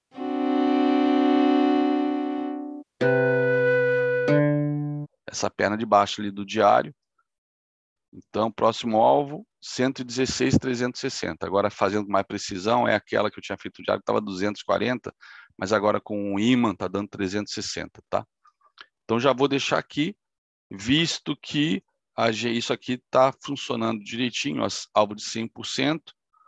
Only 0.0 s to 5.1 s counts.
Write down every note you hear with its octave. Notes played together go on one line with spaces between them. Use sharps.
C4 D4 F#4
C3 B4
D3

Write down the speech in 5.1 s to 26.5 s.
Essa perna de baixo ali do diário. Então, próximo alvo, 116,360. Agora, fazendo mais precisão, é aquela que eu tinha feito no diário, estava 240, mas agora com o imã está dando 360, tá? Então, já vou deixar aqui, visto que isso aqui está funcionando direitinho, as, alvo de 100%,